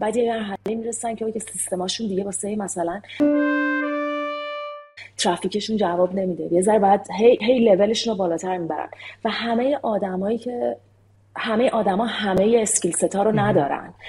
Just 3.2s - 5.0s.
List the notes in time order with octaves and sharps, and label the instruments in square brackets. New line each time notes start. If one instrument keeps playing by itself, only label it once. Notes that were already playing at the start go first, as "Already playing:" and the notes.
Already playing: [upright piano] D4
[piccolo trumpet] C5
D5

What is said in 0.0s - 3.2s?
بعد یه محلی می‌رسن که okay سیستماشون دیگه واسه مثلا